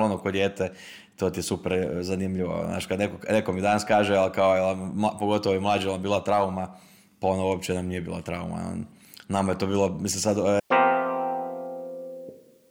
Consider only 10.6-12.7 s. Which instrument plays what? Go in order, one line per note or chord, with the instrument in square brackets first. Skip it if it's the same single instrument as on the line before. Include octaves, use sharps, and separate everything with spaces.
[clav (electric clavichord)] F3 B3 C4 G4 A#4 E5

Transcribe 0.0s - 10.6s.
ono kod dijete to ti je super zanimljivo. Znaš, kad neko, neko mi danas kaže, ali kao, jel, ma- pogotovo i mlađe, jel bila trauma, pa ono uopće nam nije bila trauma. On- Nama je to bilo, mislim sad, e,